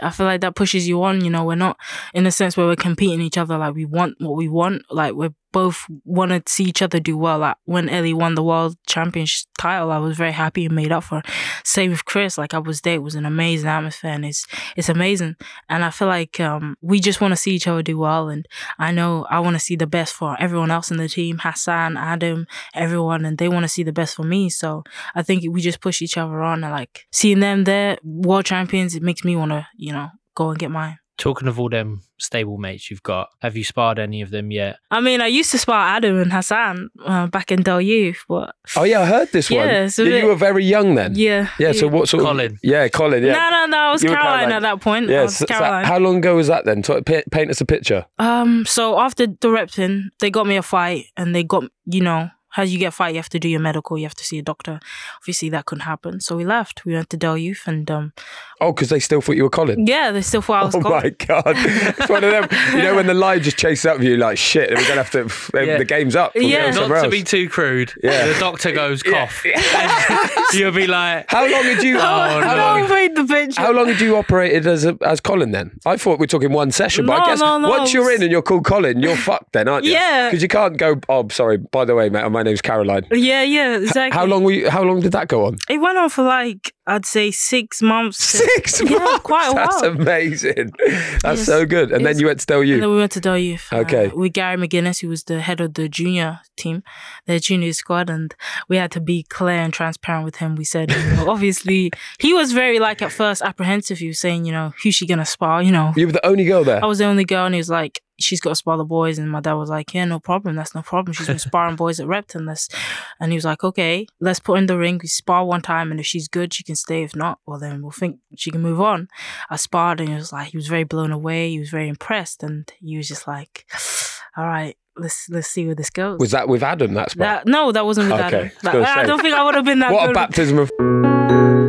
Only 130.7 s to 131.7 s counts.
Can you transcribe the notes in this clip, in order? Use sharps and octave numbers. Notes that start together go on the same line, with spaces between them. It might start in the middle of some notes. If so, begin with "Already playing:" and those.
Already playing: A4
B2
C#4
B2 G#4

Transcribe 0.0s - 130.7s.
I feel like that pushes you on. You know, we're not in a sense where we're competing each other. Like we want what we want. Like we're both want to see each other do well. Like when Ellie won the world championship title, I was very happy and made up for. it. Same with Chris. Like I was there. It was an amazing atmosphere, and it's it's amazing. And I feel like um, we just want to see each other do well. And I know I want to see the best for everyone else in the team, Hassan, Adam, everyone, and they want to see the best for me. So I think we just push each other on, and like seeing them there, world champions, it makes me want to, you know, go and get mine. Talking of all them stable mates you've got, have you sparred any of them yet? I mean, I used to spar Adam and Hassan uh, back in Dale Youth, but Oh yeah, I heard this one. Yeah, it's a you were very young then. yeah. Yeah. So what sort Colin. of? Yeah, Colin. Yeah. No, no, no. I was You Caroline, Caroline. at that point. I Yeah. was so- so how long ago was that then? Paint us a picture. um. So after the Repton, they got me a fight, and they got you know. How you get a fight, you have to do your medical, you have to see a doctor. Obviously, that couldn't happen. So we left. We went to Dale Youth, and um, Oh, because they still thought you were Colin. yeah, they still thought I was Oh Colin. my god! It's one of them. You know when the line just chases up with you, like shit. We're gonna have to. Yeah. The game's up. We're Yeah. Not somewhere to else. be too crude. Yeah. The doctor goes cough. You'll be like, How long had you? Oh, how, no. long, Don't the picture. how long had you operated as a, as Colin then? I thought we are talking one session, but I guess no, no, once it you're in and you're called Colin, you're fucked then, aren't you? Yeah. Because you can't go. Oh, sorry. By the way, mate, my name's Caroline. Yeah, yeah, exactly. How long were you? How long did that go on? It went on for like I'd say six months. Six Yeah, months. quite a while. That's amazing. That's Yes. so good. And then you went to Dale And then we went to Dale Youth. uh, Okay. with Gary McGuinness, who was the head of the junior team, the junior squad, and we had to be clear and transparent with him. We said, you know, obviously, he was very like at first apprehensive. He was saying, you know, who's she gonna spar? You know, You were the only girl there. I was the only girl, and he was like, she's got to spar the boys, and my dad was like, yeah, no problem, that's no problem. She's been sparring boys at Repton, let's, and he was like, okay, let's put her in the ring. We spar one time, and if she's good, she can stay. If not, well then we'll think she can move on. I sparred, and he was like, he was very blown away. He was very impressed, and he was just like, all right, let's let's see where this goes. Was that with Adam? That's that, no, that wasn't with Okay, Adam. I Like, gonna I don't think I would have been that what a baptism of